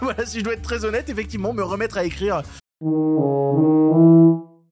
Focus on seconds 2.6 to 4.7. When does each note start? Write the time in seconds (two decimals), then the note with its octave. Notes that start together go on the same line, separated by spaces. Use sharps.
2.82 D#3
3.18 C#3
3.54 D#3
3.91 E3